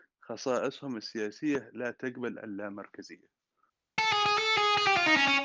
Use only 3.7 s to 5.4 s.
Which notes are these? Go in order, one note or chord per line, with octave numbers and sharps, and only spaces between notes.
A4
G#4
G#4
A4
G#4
G#4
G4
F4
D#4
C#4
C#4